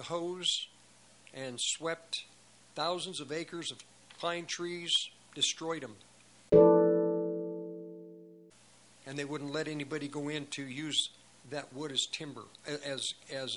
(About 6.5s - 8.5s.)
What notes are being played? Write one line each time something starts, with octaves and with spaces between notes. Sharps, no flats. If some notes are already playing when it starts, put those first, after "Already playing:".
F3 E4 A4 B4 D5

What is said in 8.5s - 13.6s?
And they wouldn't let anybody go in to use that wood as timber, as, as